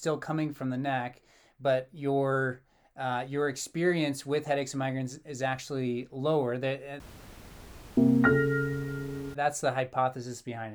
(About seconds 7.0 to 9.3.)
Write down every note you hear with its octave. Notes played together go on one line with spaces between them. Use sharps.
C3 A#3
C#3 A4 F6 A#6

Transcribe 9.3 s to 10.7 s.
that's the hypothesis behind